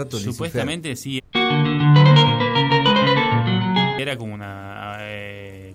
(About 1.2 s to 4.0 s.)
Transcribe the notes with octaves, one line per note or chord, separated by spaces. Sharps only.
A#3 F#4
D3
D3
D3
F#3 B4
C5
A#3
A#4
A#2
A#3 B4
C#3 A#4
C#3 A#4
G#3 B4
C5
C#3
B4
A#3 A4
A#2
F#3
F#3
C3 G#4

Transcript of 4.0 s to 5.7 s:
era como una eh,